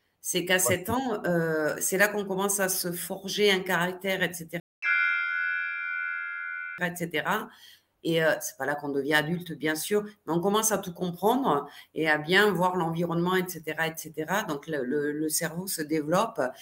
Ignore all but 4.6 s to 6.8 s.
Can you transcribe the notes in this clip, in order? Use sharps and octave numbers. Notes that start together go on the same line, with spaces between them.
F6 F#6 G#6 C7 D7 E7